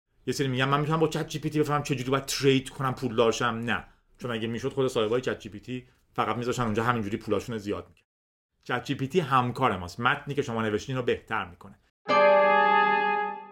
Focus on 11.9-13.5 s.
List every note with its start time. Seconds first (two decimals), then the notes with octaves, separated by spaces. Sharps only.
12.08 G3 B3 G#4 C5 D5 A5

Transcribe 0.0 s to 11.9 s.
یه سری میگم من می‌تونم با ChatGPT بفهمم چه جوری باید trade کنم پول داشتم نه. چون اگه می‌شد خود صاحبای ChatGPT فقط میذاشن اونجا همینجوری پولاشون زیاد می‌کرد ChatGPT همکار ماست. متنی که شما نوشتین رو بهتر می‌کنه.